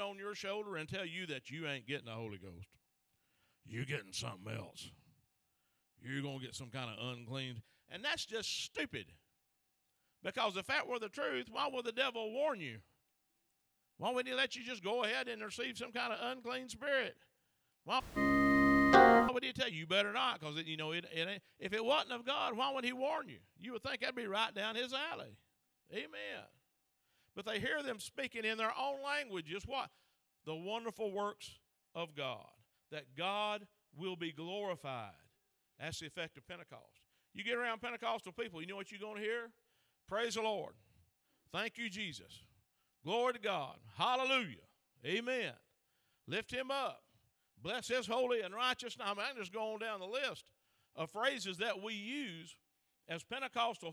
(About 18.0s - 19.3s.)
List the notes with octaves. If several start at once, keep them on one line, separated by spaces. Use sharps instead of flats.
C#2 D#5 C6
A#3 F#4 G4 C5